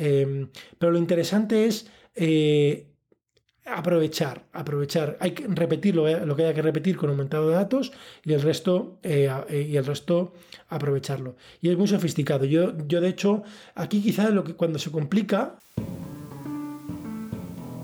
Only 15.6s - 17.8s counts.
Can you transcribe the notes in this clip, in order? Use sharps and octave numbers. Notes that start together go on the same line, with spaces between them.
F2
D3
C#3
D4
E2
A3
F2
E1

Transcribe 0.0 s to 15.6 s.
eh, pero lo interesante es eh, aprovechar, aprovechar. Hay que repetir lo, que haya que repetir con aumentado de datos y el resto, eh, eh, y el resto aprovecharlo. Y es muy sofisticado. Yo, yo de hecho, aquí quizás lo que cuando se complica,